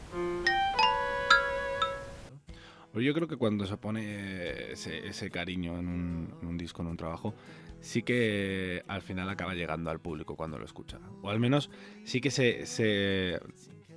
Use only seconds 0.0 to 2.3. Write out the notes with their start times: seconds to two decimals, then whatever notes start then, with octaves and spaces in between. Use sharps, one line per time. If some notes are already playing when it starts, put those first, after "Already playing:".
0.12 F3
0.47 G5 A#6
0.79 B4 C#5 A5 B5
1.30 E6 F6 G#6
1.82 E6